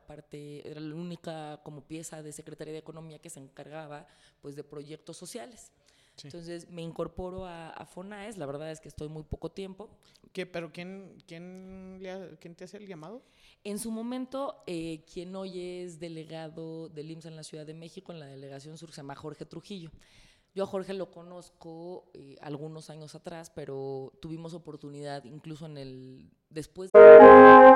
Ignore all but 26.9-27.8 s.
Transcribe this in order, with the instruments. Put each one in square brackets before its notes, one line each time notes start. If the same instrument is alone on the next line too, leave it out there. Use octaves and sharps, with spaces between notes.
[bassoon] G#3 [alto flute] A#4
[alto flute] C4 [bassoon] G#4